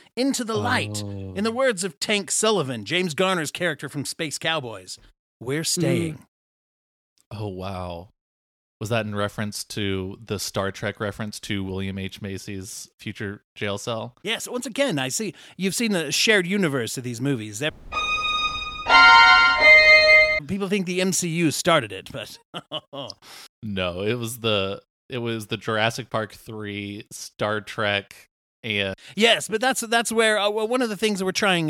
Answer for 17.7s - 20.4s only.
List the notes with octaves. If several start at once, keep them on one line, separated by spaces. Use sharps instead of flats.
D#6
F#5 A#5 C6 F6
D#5 C7